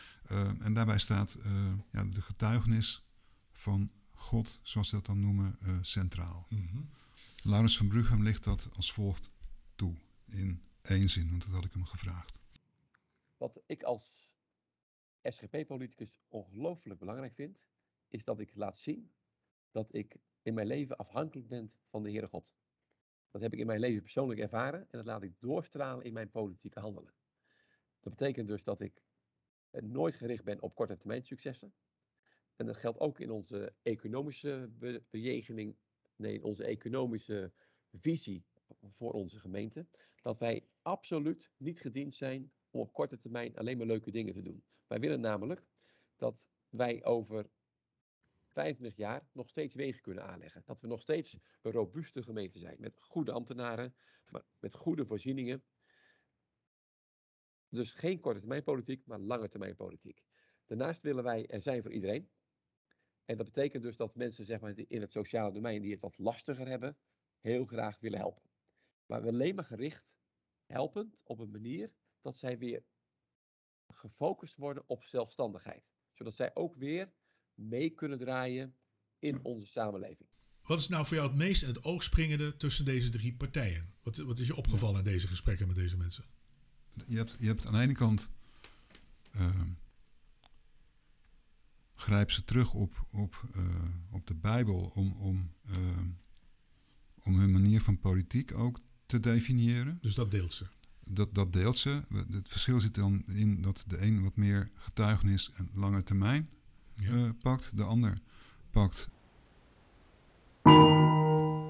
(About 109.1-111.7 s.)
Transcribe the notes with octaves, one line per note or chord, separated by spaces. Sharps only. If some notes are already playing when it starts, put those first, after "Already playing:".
D#3 B5 F7